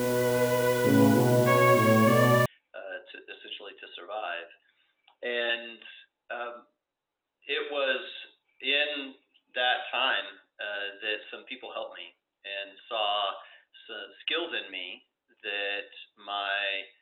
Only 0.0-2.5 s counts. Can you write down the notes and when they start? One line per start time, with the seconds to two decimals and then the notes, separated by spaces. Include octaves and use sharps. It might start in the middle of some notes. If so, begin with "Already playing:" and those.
Already playing: B2 B4
0.85 A2 C#3
1.15 B2
1.45 B2 C#5
1.77 A2 C#5
2.07 B2 D5